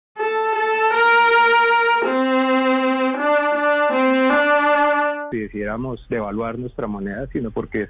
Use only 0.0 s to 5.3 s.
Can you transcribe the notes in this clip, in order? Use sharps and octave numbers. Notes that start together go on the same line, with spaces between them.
A4
A4
A#4
C4
D4
D4
C4
D4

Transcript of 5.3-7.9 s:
y decidiéramos devaluar nuestra moneda, sino porque